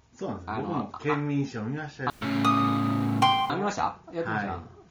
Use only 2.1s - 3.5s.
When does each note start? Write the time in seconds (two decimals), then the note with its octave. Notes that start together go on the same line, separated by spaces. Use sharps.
2.22 A2 C#3
2.45 D#6
3.22 G5 C6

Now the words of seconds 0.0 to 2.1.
そうなんです僕も県民賞見ましたよ。